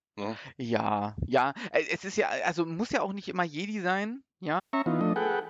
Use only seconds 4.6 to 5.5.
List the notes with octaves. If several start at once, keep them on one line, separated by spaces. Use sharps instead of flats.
C#4 E5 A#5 C#6
E3 B3 D#4 F4
F3 A3 D4 D#5
G#4 A4 B4 F#5 G5